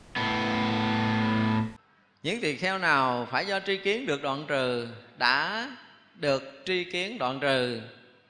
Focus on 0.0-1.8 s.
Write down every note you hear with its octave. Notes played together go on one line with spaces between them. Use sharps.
A2 B3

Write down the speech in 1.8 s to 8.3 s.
những tỳ kheo nào phải do tri kiến được đoạn trừ, Đã được tri kiến đoạn trừ.